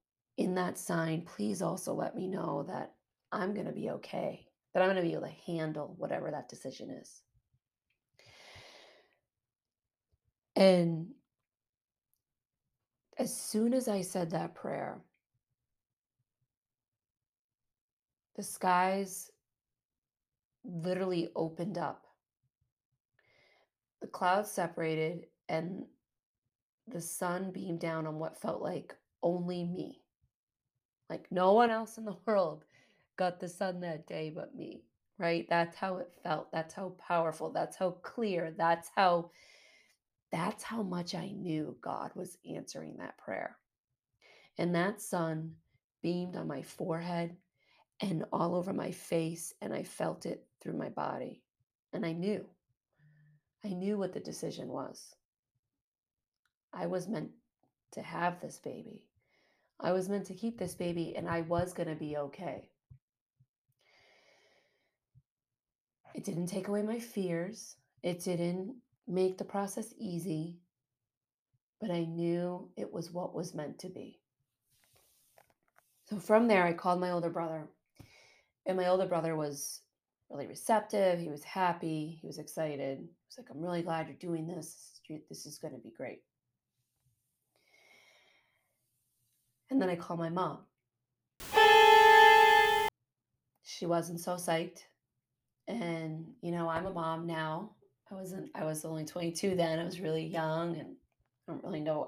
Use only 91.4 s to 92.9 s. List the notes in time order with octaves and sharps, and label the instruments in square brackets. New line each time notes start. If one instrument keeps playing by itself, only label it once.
[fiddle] G#4 A4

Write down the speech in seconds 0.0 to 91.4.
in that sign, please also let me know that I'm going to be okay, that I'm going to be able to handle whatever that decision is. And as soon as I said that prayer, the skies literally opened up. The clouds separated and the sun beamed down on what felt like only me. Like no one else in the world got the sun that day but me, right? That's how it felt. That's how powerful. That's how clear. That's how that's how much I knew God was answering that prayer. And that sun beamed on my forehead and all over my face, and I felt it through my body. And I knew, I knew what the decision was. I was meant to have this baby. I was meant to keep this baby, and I was going to be okay. It didn't take away my fears. It didn't make the process easy, but I knew it was what was meant to be. So from there, I called my older brother and my older brother was really receptive. He was happy. He was excited. He was like, I'm really glad you're doing this. This is going to be great. And then I called my mom.